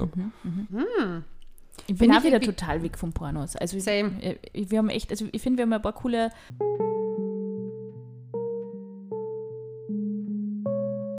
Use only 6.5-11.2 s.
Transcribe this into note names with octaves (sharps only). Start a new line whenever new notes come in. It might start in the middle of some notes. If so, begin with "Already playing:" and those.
Already playing: B2
G#4
G3 A4
G3
B2
B2
G3 A#4
G3
B2 A4
B2
G#3
G#3
B2 C#5